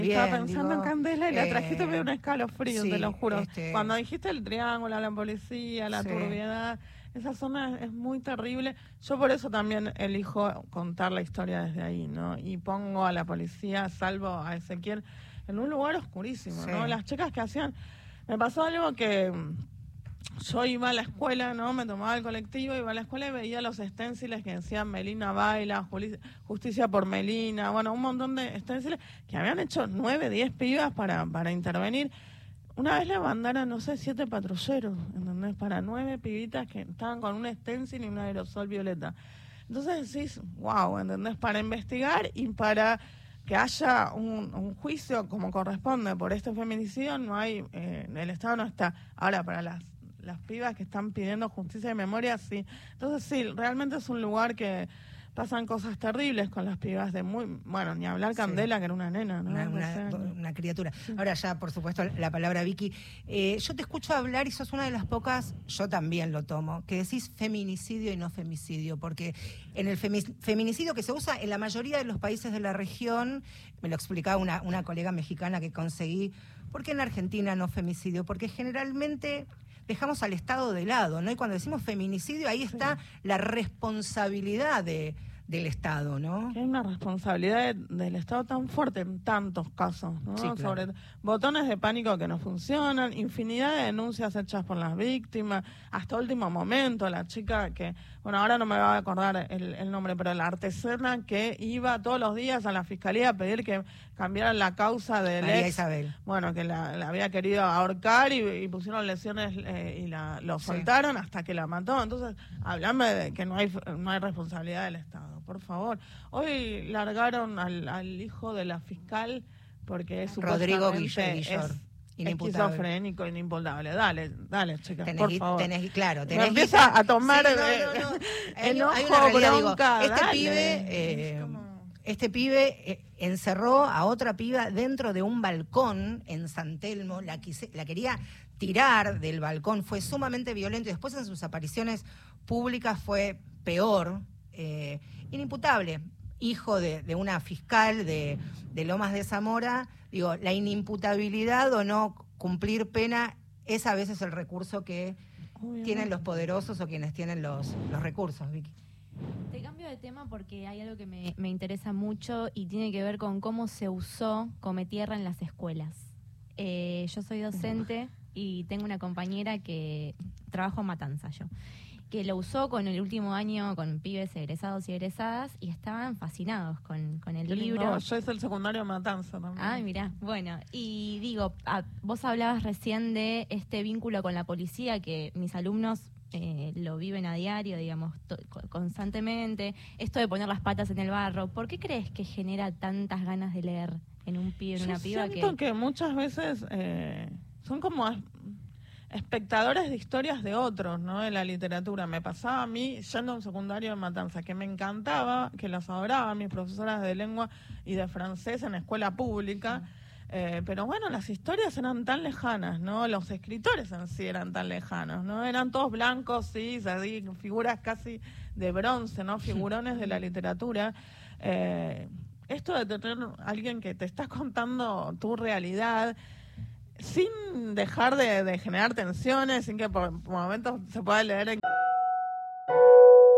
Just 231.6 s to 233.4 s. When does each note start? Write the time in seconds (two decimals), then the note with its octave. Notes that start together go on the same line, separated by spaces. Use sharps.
231.63 F#5 E6 F#6
232.68 A4 B4 C#5 F#5